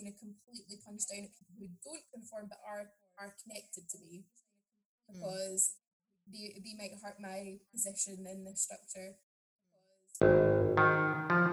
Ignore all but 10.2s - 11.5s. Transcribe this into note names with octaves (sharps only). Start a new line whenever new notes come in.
G#1
D#3
F3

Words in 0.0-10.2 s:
going to completely punch down at people who don't conform but are are connected to me Mm. because they they might hurt my position in the structure.